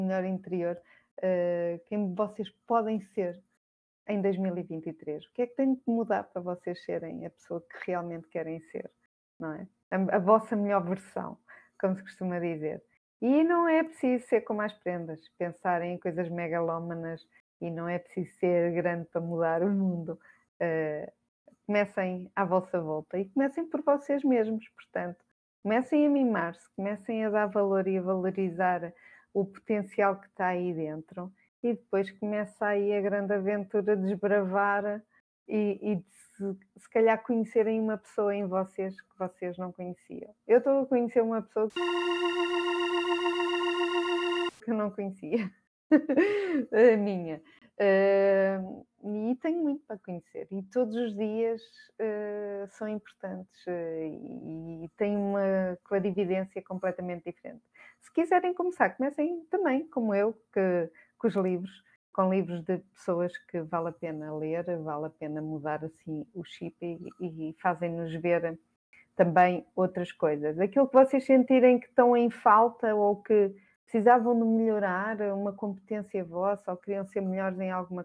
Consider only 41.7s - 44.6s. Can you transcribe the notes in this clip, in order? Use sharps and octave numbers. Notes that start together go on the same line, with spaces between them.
F4 A#5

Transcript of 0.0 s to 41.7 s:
melhor interior, uh, quem vocês podem ser em 2023? O que é que tem de mudar para vocês serem a pessoa que realmente querem ser, não é? A, a vossa melhor versão, como se costuma dizer. E não é preciso ser com mais prendas, pensar em coisas megalómanas e não é preciso ser grande para mudar o mundo. Uh, comecem à vossa volta e comecem por vocês mesmos, portanto, comecem a mimar-se, comecem a dar valor e a valorizar o potencial que está aí dentro e depois começa aí a grande aventura de desbravar e, e de se, se calhar conhecerem uma pessoa em vocês que vocês não conheciam. Eu estou a conhecer uma pessoa